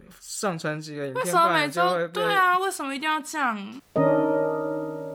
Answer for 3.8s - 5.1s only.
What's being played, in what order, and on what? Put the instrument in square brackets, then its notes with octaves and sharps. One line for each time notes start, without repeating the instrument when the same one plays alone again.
[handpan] D#3 C#4 D4 A#4 D#5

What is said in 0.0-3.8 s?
上传几个影片，为什么每周？对啊，为什么一定要这样？